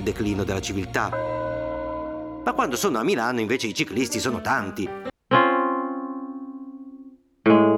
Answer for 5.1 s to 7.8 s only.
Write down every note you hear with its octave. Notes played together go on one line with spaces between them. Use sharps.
C4 C#4 F4
A2 G#3